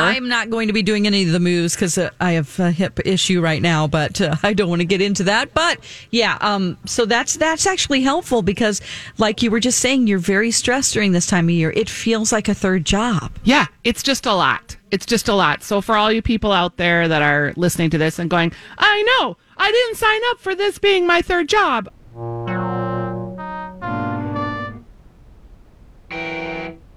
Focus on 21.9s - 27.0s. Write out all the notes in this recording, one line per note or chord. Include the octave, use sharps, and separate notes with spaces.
A#2
F#3 C4
D#4
G#2 B2 A#3 D4 F4
D5
E3 F#3 A#4 G5